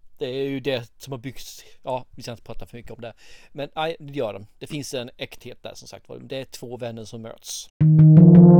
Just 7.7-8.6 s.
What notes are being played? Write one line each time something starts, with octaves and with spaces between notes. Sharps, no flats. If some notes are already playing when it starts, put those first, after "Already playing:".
D#3
D#3
F3
F3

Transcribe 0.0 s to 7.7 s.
Det är ju det som har byggts, ja vi ska inte prata för mycket om det. Men nej, det gör de. Det finns en äkthet där som sagt. Det är två vänner som möts.